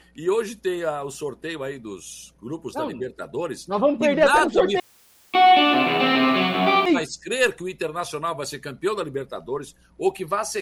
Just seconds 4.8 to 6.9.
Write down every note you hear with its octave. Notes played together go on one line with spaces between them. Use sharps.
F#4
D4
C3
E2
C4
C3
F#3
F#2
G4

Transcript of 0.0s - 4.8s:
e hoje tem a, o sorteio aí dos grupos não, da Libertadores. Nós vamos perder nada até o sorteio.